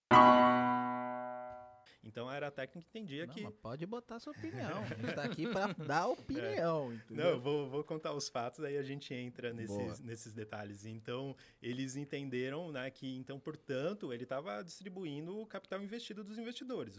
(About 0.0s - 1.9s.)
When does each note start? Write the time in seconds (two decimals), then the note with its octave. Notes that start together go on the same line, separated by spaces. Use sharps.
0.11 B2 B5 C#6